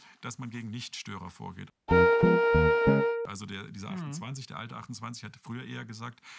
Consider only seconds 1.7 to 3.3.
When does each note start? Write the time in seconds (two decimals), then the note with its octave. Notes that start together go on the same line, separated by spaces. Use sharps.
1.90 F2 A#4
2.23 F3 G#3 B3 A#4
2.54 D#2
2.87 C#3 G#3 C#4